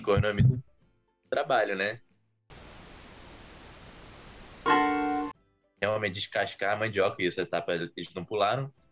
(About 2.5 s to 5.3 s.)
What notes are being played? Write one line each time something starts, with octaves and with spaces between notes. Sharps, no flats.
A3 D4 F#4 A#4 A5 C6 C#6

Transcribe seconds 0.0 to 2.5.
economia do trabalho, né?